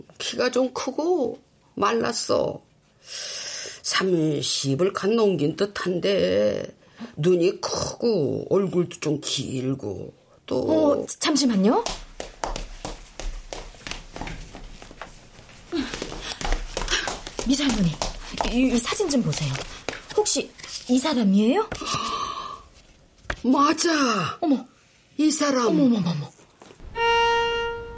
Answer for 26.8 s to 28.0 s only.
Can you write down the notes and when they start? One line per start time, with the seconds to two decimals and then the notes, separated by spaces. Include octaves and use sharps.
26.98 A#4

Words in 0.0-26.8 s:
키가 좀 크고 말랐어. 30을 간 넘긴 듯한데 눈이 크고 얼굴도 좀 길고 또 어, 잠시만요. 미사 할머니, 이, 이 사진 좀 보세요. 혹시 이 사람이에요? 맞아. 어머, 이 사람. 어머머머머.